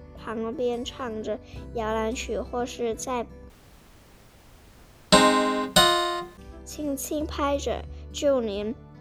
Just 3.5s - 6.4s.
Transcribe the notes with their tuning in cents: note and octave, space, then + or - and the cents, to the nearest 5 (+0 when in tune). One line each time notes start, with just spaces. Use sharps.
G#3 +0 C4 +0 D#4 -15
F4 +0 D#5 +0 F#5 +0